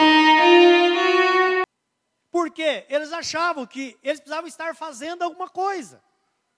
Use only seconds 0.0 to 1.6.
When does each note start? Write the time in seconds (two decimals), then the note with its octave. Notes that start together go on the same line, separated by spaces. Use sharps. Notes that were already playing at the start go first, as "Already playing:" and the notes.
Already playing: D#4
0.41 F4
0.96 F#4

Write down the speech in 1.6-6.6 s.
Porque eles achavam que eles precisavam estar fazendo alguma coisa.